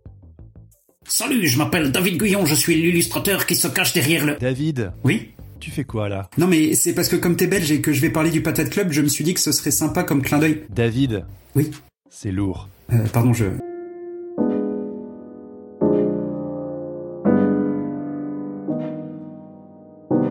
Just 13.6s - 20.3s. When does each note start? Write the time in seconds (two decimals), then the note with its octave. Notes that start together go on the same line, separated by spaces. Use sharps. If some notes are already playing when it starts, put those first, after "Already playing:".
Already playing: F4
14.38 G#3 B3 D4
15.81 F2 D3 G#3 D4 G#4
17.25 G2 D3 G#3 B3
18.68 D#3 B3 D#4
20.10 C3 D#3 G3 B3